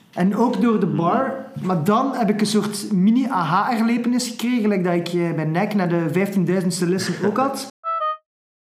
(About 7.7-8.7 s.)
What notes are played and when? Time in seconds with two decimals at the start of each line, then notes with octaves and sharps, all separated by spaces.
7.85 E5
8.00 D#5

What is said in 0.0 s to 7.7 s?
En ook door de bar. Maar dan heb ik een soort mini-aha-erlevenis gekregen. Like dat ik eh, bij Nek naar de 15.000ste listen ook had.